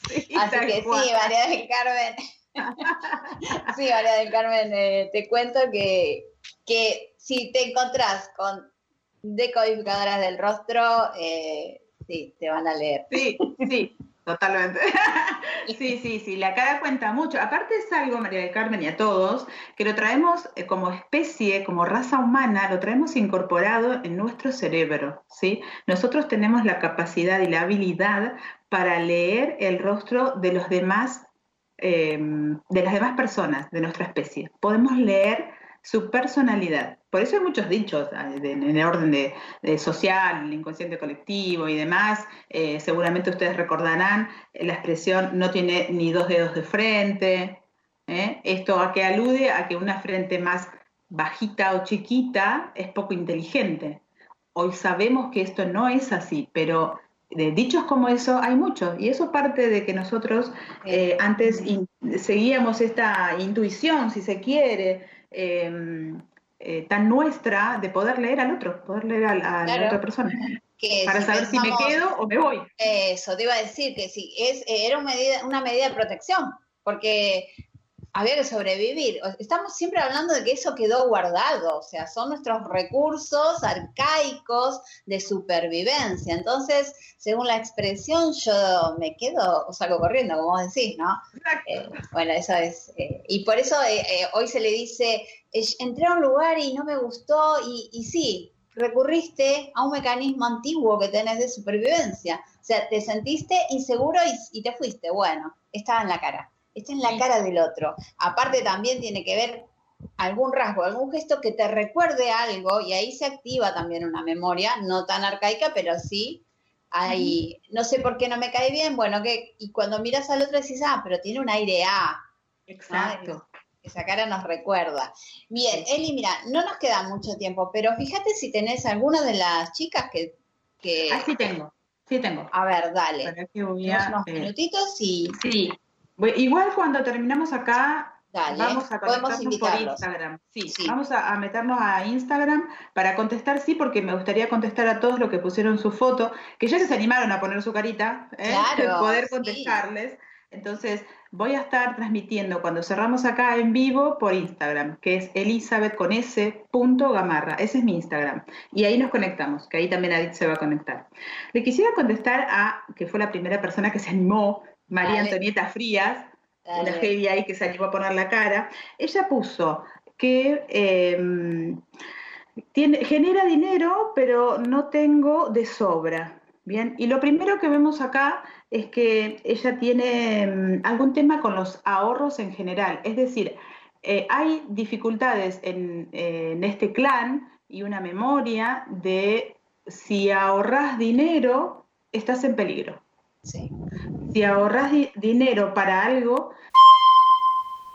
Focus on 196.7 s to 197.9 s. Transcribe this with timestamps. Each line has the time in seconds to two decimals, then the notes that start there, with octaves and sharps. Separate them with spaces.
196.74 C6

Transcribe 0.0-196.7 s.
Así que sí, María del Carmen. sí, María del Carmen, eh, te cuento que, que si te encontrás con decodificadoras del rostro, eh, sí, te van a leer. Sí, sí, totalmente. sí, sí, sí, la cara cuenta mucho. Aparte es algo, María del Carmen y a todos, que lo traemos eh, como especie, como raza humana, lo traemos incorporado en nuestro cerebro, ¿sí? Nosotros tenemos la capacidad y la habilidad para leer el rostro de los demás, em, de las demás personas de nuestra especie. Podemos leer su personalidad. Por eso hay muchos dichos ah, en el orden de, social, el inconsciente colectivo y demás. Eh, seguramente ustedes recordarán la expresión no tiene ni dos dedos de frente. ¿eh? Esto a qué alude a que una frente más bajita o chiquita es poco inteligente. Hoy sabemos que esto no es así, pero de dichos como eso hay muchos y eso parte de que nosotros eh, antes seguíamos esta intuición, si se quiere, Em, eh, tan nuestra de poder leer al otro, poder leer a, la otra persona. para saber si me quedo o me voy. Eso, te iba a decir que sí, es, era una medida, una medida de protección, porque había que sobrevivir. Estamos siempre hablando de que eso quedó guardado, o sea, son nuestros recursos arcaicos de supervivencia. Entonces, según la expresión, yo me quedo o salgo corriendo, como vos decís, ¿no? Eh, bueno, eso es. Eh, y por eso eh, hoy se le dice, entré a un lugar y no me gustó, y, y sí, recurriste a un mecanismo antiguo que tenés de supervivencia. O sea, te sentiste inseguro y, y te fuiste. Bueno, estaba en la cara está en la cara del otro. Aparte también tiene que ver algún rasgo, algún gesto que te recuerde algo y ahí se activa también una memoria, no tan arcaica, pero sí hay, no sé por qué no me cae bien, bueno, que y cuando miras al otro decís, ah, pero tiene un aire A. Exacto. Esa cara nos recuerda. Bien, Eli, mira, no nos queda mucho tiempo, pero fíjate si tenés alguna de las chicas que... que... Ah, sí tengo, sí tengo. A ver, dale. unos eh, minutitos y... Sí, igual cuando terminamos acá, vamos a conectarnos por Instagram. Sí, vamos a, meternos a Instagram para contestar, sí, porque me gustaría contestar a todos los que pusieron su foto, que ya se animaron a poner su carita, ¿eh? poder contestarles. Entonces, voy a estar transmitiendo cuando cerramos acá en vivo por Instagram, que es Elizabeth con S. Gamarra. Ese es mi Instagram. Y ahí nos conectamos, que ahí también Adit se va a conectar. Le quisiera contestar a, que fue la primera persona que se animó María Antonieta Frías, una heavy ahí que se animó a poner la cara, ella puso que em, tiene, genera dinero, pero no tengo de sobra. Bien, y lo primero que vemos acá es que ella tiene em, algún tema con los ahorros en general, es decir, eh, hay dificultades en, en este clan y una memoria de si ahorras dinero, estás en peligro. Si ahorras dinero para algo,